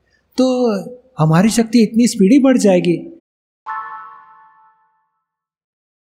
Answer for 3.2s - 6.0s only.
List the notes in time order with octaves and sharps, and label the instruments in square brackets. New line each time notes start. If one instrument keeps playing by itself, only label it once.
[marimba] A5 C6 C#6 E6 F#6 A6